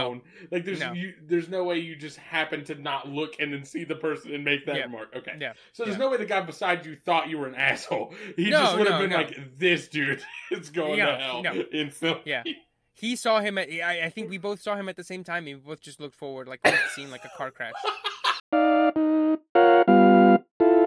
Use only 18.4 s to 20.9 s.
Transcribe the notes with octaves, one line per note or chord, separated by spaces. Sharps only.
D#4 D5 F5
D#4
F4 A#4 C#5 F5 F#5
G3 B3 F4 F5
E4 F4 A4